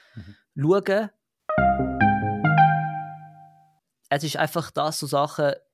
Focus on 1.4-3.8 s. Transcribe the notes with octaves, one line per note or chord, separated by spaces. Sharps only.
D#5
C2 F5
C3
G#2 G5
G#2
D#3 F5
G5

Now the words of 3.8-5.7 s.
Es ist einfach das, so Sachen,